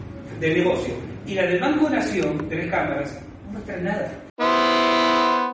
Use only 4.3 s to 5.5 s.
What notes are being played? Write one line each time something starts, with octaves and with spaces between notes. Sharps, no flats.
B3 E4 C5